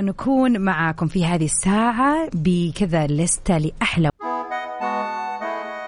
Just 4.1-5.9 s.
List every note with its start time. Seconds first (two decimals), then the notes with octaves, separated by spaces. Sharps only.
4.20 B3 E4 G#4
4.51 D#5 F#5
4.81 G#3 B3 F#4 F#5 A5
5.40 A3 E4 G#4 D#5 F#5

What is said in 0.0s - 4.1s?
نكون معاكم في هذه الساعة بكذا لستة لأحلى